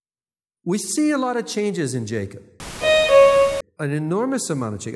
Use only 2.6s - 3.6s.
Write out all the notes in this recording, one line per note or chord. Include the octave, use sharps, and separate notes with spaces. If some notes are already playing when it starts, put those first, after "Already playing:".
D#5
C#5